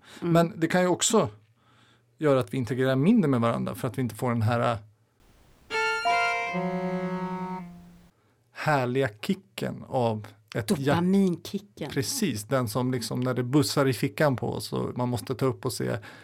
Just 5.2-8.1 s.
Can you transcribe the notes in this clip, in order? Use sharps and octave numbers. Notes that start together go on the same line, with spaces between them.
A4 F6
A#4 C5 F5 B5
F3 F#3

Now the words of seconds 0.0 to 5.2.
Men det kan ju också göra att vi integrerar mindre med varandra för att vi inte får den här